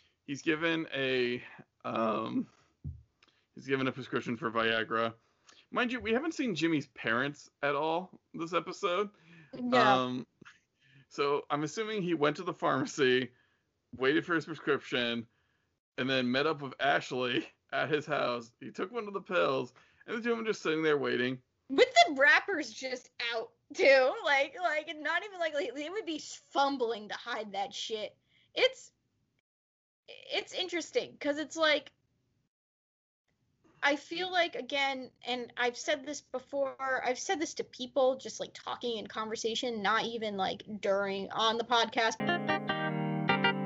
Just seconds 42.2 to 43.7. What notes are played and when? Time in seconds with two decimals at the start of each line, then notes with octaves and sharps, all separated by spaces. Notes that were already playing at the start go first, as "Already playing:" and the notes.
Already playing: D3 G#3 C4
42.29 F4
42.49 D#4 G4
42.69 D#3 G3 A#3 D#4 G4
43.29 D3 G3 C4 G4 A#4
43.44 G4 A#4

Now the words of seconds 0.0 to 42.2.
He's given a um, he's given a prescription for Viagra. Mind you, we haven't seen Jimmy's parents at all this episode. No. Um, so I'm assuming he went to the pharmacy, waited for his prescription, and then met up with Ashley at his house. He took one of the pills, and the two of them just sitting there waiting. with the wrappers just out too like like not even like like, they would be fumbling to hide that shit it's it's interesting because it's like i feel like again and i've said this before i've said this to people just like talking in conversation not even like during on the podcast